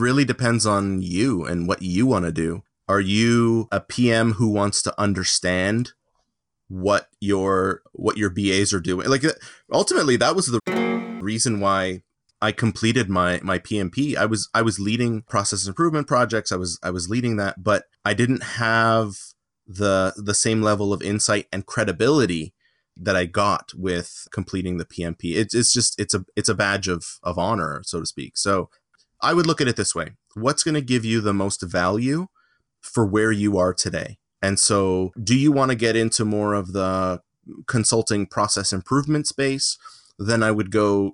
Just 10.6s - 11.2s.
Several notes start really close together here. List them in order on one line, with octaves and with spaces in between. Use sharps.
F#3 A3 A#3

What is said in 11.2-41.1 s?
reason why I completed my my PMP. I was I was leading process improvement projects. I was I was leading that, but I didn't have the the same level of insight and credibility that I got with completing the PMP. It's it's just it's a it's a badge of of honor, so to speak. So I would look at it this way: What's going to give you the most value for where you are today? And so, do you want to get into more of the consulting process improvement space? Then I would go,